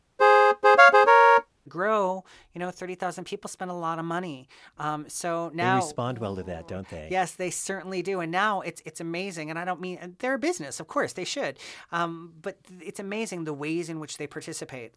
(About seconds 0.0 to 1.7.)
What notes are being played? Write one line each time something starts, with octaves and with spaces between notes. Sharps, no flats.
G#4 C5
G#4 C5
C#5 F5
G#4 C5
A#4 C#5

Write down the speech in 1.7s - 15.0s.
grow, you know, thirty thousand people spend a lot of money. Um, so now they respond well to that, don't they? Yes, they certainly do. And now it's it's amazing. And I don't mean and they're a business, of course they should. Um, but it's amazing the ways in which they participate.